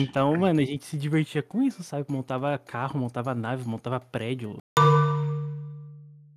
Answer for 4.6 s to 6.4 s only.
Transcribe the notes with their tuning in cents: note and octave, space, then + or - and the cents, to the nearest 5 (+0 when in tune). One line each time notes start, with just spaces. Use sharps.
D3 +0 A#5 +0 D6 +0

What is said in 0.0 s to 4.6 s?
Então, mano, a gente se divertia com isso, sabe? Montava carro, montava nave, montava prédio.